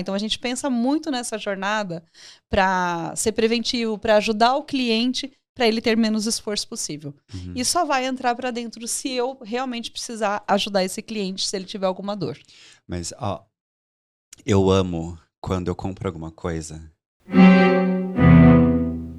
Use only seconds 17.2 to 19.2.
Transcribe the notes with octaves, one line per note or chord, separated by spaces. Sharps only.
F#3 C4 G4
E2 C3 E3 B3